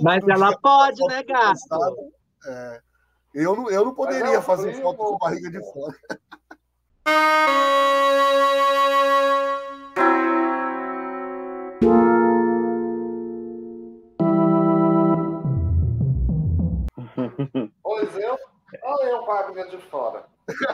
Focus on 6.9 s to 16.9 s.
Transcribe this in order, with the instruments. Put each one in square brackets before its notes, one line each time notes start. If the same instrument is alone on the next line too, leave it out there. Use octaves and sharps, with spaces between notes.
[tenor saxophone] D#4
C#4
[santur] F#3 C4 E4
[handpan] A#3 F4 G#4 A4
[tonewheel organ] E3 G3 E4
[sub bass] C3
E2
E2
A#2
C3
B1
D#3
E2
E3
C2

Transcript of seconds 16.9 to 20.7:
Pois eu, olha eu com a barriga de fora.